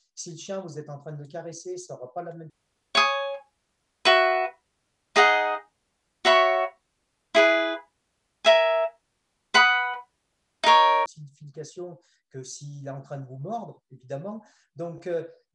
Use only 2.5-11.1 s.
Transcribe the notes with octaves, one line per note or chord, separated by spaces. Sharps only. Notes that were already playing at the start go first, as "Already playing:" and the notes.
C#5 G#5 D#6
F#4 B4 E5
D#4 G#4 D#5 F#5
F#4 C#5 E5 B5
E4 G#4 B4
A#4 E5 G#5
B4 F#5 B5 D#6
D#4 A#4 C#5